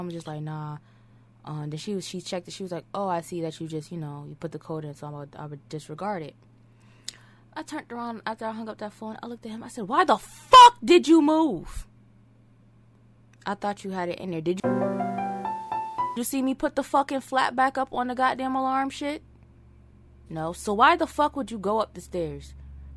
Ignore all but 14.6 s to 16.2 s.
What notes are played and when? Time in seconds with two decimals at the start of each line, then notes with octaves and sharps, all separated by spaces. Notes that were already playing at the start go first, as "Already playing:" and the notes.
14.64 B2 G3 C5
14.81 D5
15.00 F5
15.18 G5
15.45 A5
15.72 A5
15.98 B5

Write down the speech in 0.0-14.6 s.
I'm just like, "Nah." Uh, then she was she checked it. She was like, "Oh, I see that you just you know you put the code in, so I'm, I would disregard it." I turned around after I hung up that phone. I looked at him. I said, "Why the fuck did you move?" I thought you had it in there. Did